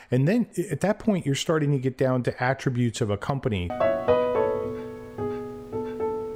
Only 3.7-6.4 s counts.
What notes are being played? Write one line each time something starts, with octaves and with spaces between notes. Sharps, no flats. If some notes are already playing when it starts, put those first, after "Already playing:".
Already playing: B2 D#5 F#5
C#5 E5
B2 B4 D#5
A4 C#5
B2
B2 G#4
B2 A4
A4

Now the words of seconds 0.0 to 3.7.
And then at that point you're starting to get down to attributes of a company.